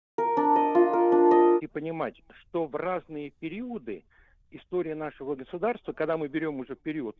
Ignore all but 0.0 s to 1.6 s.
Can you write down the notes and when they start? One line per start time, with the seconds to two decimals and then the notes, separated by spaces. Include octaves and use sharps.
0.18 A#4
0.37 D4
0.56 D#5
0.75 F4
0.93 A#4
1.12 D4
1.31 D#5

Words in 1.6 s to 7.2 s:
и понимать, что в разные периоды истории нашего государства, когда мы берем уже период